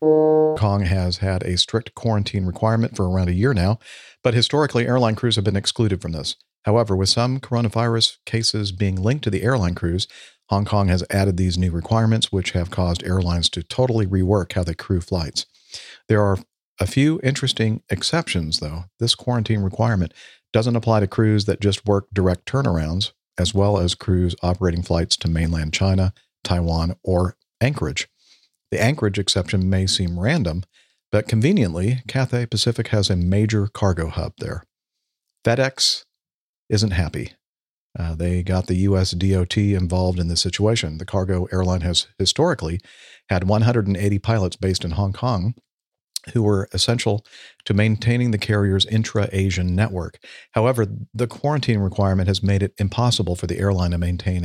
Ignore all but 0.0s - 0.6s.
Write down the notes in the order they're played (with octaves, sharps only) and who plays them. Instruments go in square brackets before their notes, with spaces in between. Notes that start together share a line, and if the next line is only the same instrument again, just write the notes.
[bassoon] D#3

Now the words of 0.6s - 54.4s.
Kong has had a strict quarantine requirement for around a year now, but historically, airline crews have been excluded from this. However, with some coronavirus cases being linked to the airline crews, Hong Kong has added these new requirements, which have caused airlines to totally rework how they crew flights. There are a few interesting exceptions, though. This quarantine requirement doesn't apply to crews that just work direct turnarounds, as well as crews operating flights to mainland China, Taiwan, or Anchorage. The Anchorage exception may seem random, but conveniently, Cathay Pacific has a major cargo hub there. FedEx isn't happy. Uh, they got the US DOT involved in this situation. The cargo airline has historically had 180 pilots based in Hong Kong who were essential to maintaining the carrier's intra Asian network. However, the quarantine requirement has made it impossible for the airline to maintain